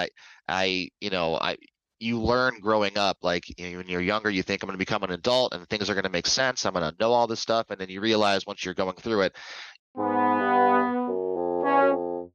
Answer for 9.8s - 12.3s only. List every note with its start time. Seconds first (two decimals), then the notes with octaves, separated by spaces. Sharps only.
9.98 G#2 B3
10.40 G2
11.08 F#2
11.36 F2
11.63 E2 C#4
11.82 F#2
11.91 F2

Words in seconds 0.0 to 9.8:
I I you know I you learn growing up like when you're younger you think i'm going to become an adult and things are going to make sense. I'm going to know all this stuff. And then you realize once you're going through it